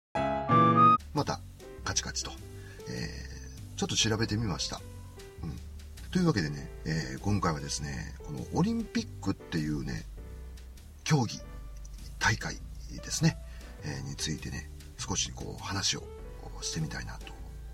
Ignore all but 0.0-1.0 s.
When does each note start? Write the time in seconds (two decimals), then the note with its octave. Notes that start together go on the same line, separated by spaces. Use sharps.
0.15 C#2 E5 G#5
0.49 A#2 C#3 E3 D6
0.75 D#6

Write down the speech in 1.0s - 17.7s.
またカチカチと、えー、ちょっと調べてみました、というわけでね、えー、今回はですねこのオリンピックっていうね競技大会ですね、えについてね少しこう話をしてみたいなと